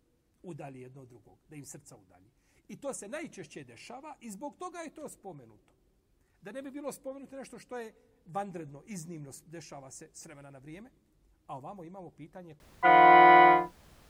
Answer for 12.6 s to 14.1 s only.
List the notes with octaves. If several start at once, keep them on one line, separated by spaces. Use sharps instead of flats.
D#3 F3 F4 F#5 B5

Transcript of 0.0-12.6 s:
udalji jedno od drugog, da im srca udalji. I to se najčešće dešava i zbog toga je to spomenuto. Da ne bi bilo spomenuto nešto što je vandredno, iznimno dešava se s vremena na vrijeme, a ovamo imamo pitanje